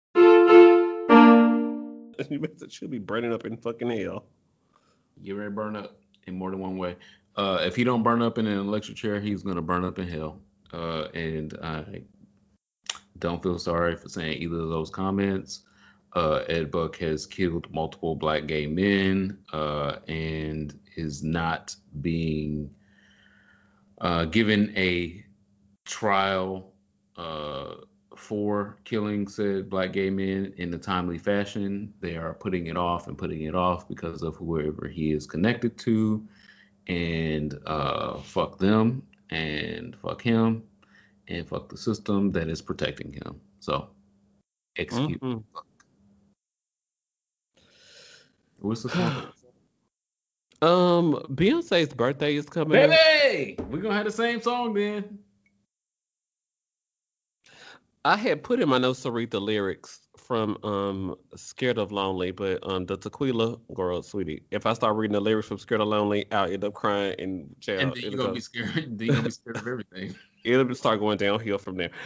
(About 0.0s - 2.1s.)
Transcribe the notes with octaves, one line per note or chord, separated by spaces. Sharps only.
F4 A4
F4 A4
A#3 D4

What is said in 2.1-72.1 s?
you should be burning up in fucking hell. Get ready to burn up in more than one way. Uh, if he don't burn up in an electric chair, he's gonna burn up in hell. Uh, and I don't feel sorry for saying either of those comments. Uh, Ed Buck has killed multiple black gay men uh, and is not being uh, given a trial uh, for killing said black gay men in a timely fashion. They are putting it off and putting it off because of whoever he is connected to. And uh, fuck them and fuck him and fuck the system that is protecting him. So execute. Mhm. What's the song? Um, Beyonce's birthday is coming up. Baby, we're gonna have the same song then. I had put in my notes to read the lyrics from um Scared of Lonely, but um the Tequila girl, sweetie. If I start reading the lyrics from Scared of Lonely, I'll end up crying and child, and then you're gonna go- be scared. Then you're gonna be scared of everything. it'll start going downhill from there.